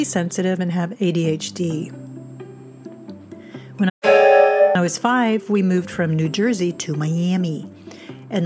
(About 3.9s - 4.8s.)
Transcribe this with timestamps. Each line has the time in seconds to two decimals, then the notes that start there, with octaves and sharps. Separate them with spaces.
4.04 G#3 A4 C#5 D5 F#5 G5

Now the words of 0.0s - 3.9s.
sensitive and have ADHD. When